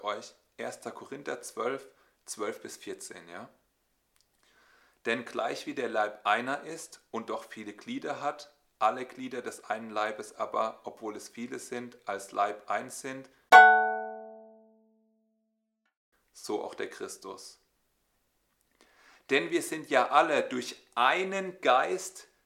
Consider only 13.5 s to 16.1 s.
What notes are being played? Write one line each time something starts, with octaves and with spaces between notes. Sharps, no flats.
A3 F#5 C#6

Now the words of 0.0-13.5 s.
euch. 1. Korinther 12, 12 bis 14. Ja? Denn gleich wie der Leib einer ist und doch viele Glieder hat, alle Glieder des einen Leibes aber, obwohl es viele sind, als Leib eins sind,